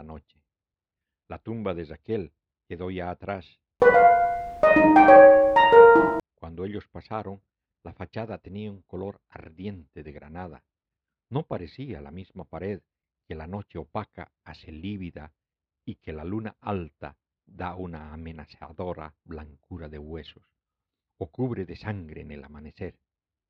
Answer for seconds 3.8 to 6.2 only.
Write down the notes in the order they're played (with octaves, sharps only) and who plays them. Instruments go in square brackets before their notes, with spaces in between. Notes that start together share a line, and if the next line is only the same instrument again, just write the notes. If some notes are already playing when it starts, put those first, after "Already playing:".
[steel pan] B4
F5
D#5
D#4
G5
C#5
A#5
A#4
E4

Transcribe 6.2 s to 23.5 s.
Cuando ellos pasaron, la fachada tenía un color ardiente de granada. No parecía la misma pared que la noche opaca hace lívida y que la luna alta da una amenazadora blancura de huesos, o cubre de sangre en el amanecer.